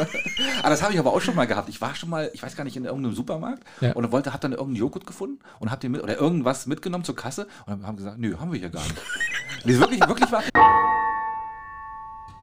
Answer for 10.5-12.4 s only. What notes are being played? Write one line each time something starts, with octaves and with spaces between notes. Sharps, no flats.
A5 C#6 A#6